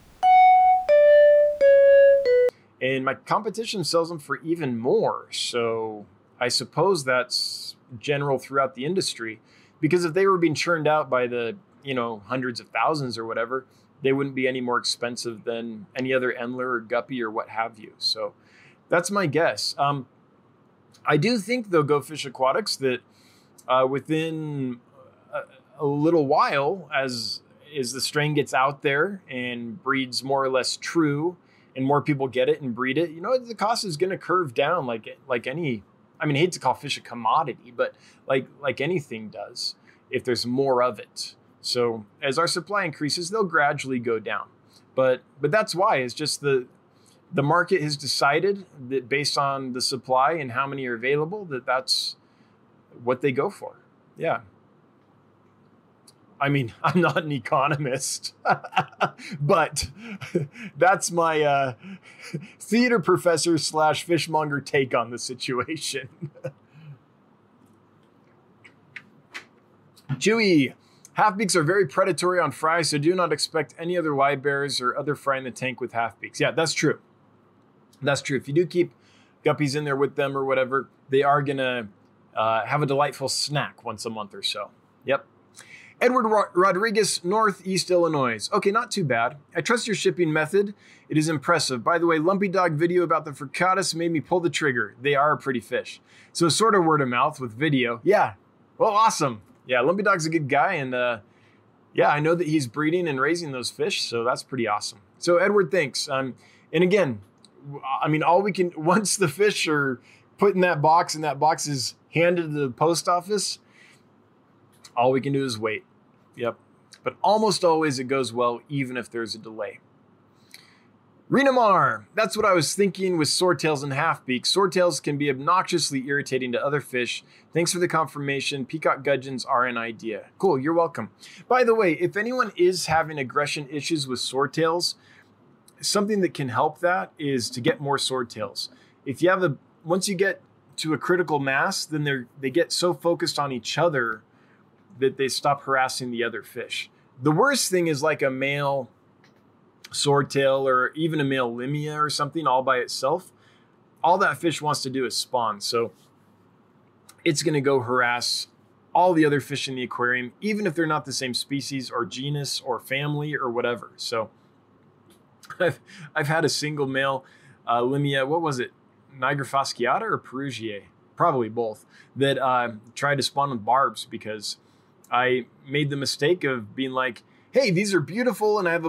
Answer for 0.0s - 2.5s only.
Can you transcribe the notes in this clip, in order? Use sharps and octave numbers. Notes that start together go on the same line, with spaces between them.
F#5
D5
C#5
B4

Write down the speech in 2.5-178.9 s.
And my competition sells them for even more. So I suppose that's general throughout the industry because if they were being churned out by the, you know, hundreds of thousands or whatever, they wouldn't be any more expensive than any other Endler or Guppy or what have you. So that's my guess. Um, I do think, though, Go Fish Aquatics, that uh, within a, a, little while, as as the strain gets out there and breeds more or less true, and more people get it and breed it, you know, the cost is going to curve down like like any. I mean, I hate to call fish a commodity, but like like anything does, if there's more of it. So as our supply increases, they'll gradually go down. But but that's why it's just the the market has decided that based on the supply and how many are available that that's what they go for. Yeah. I mean, I'm not an economist, but that's my uh, theater professor slash fishmonger take on the situation. Chewy, Half beaks are very predatory on fry, so do not expect any other live bears or other fry in the tank with half beaks. Yeah, that's true. That's true. If you do keep guppies in there with them or whatever, they are gonna uh, have a delightful snack once a month or so. Yep. Edward Ro- Rodriguez, Northeast Illinois. Okay, not too bad. I trust your shipping method. It is impressive. By the way, Lumpy Dog video about the Furcatus made me pull the trigger. They are a pretty fish. So sort of word of mouth with video. Yeah. Well, awesome yeah, Lumpy Dog's a good guy, and uh, yeah, I know that he's breeding and raising those fish, so that's pretty awesome. So Edward, thanks. Um, and again, I mean, all we can once the fish are put in that box and that box is handed to the post office, all we can do is wait. Yep. But almost always it goes well, even if there's a delay. Renamar, that's what I was thinking with swordtails and halfbeaks. Swordtails can be obnoxiously irritating to other fish. Thanks for the confirmation. Peacock gudgeons are an idea. Cool, you're welcome. By the way, if anyone is having aggression issues with swordtails, something that can help that is to get more swordtails. If you have a once you get to a critical mass, then they they get so focused on each other that they stop harassing the other fish. The worst thing is like a male swordtail or even a male limia or something all by itself, all that fish wants to do is spawn. So it's going to go harass all the other fish in the aquarium, even if they're not the same species or genus or family or whatever. So I've, I've had a single male uh, limia, what was it? nigrofasciata or perugiae? Probably both, that uh, tried to spawn with barbs because I made the mistake of being like, hey, these are beautiful, and I have a